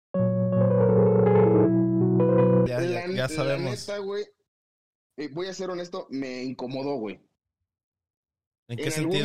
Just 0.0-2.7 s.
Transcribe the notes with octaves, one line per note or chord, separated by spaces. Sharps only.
A#2 F#3 C#5
A#2 F#3 C5 C#5
B4
A#4
A#2 F#3 A4
G#4
A4
A#2 F#3 G#4
A4
E4
D#4
B2 F#3 E4
B2 F#3 F#4
B4
C5
B2 F#3 B4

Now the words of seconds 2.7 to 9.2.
ya, ya, La- ya sabemos. La neta, güey, eh, voy a ser honesto, me incomodó, güey. ¿En qué en sentido?